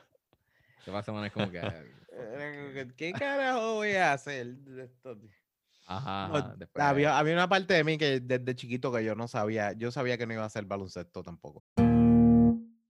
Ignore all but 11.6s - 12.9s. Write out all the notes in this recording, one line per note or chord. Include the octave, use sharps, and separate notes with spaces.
D#2 A#2 A#3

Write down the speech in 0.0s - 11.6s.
Que más semanas como que, ¿Qué carajo voy a hacer? Ajá, No, ajá, después- había, había una parte de mí que desde chiquito que yo no sabía, yo sabía que no iba a hacer baloncesto tampoco.